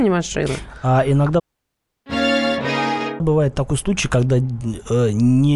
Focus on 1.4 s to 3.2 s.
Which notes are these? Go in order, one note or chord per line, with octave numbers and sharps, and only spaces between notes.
D#2 C#4 C#5 F5 F6 A6
C#3 E3 A#3 D#4 G#4 A#4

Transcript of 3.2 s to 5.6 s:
бывает такой случай, когда э, не,